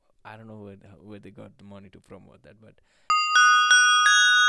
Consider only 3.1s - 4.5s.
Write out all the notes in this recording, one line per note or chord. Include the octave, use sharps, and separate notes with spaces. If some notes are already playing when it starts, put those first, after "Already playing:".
Already playing: D#6
F#6
F#6
G#6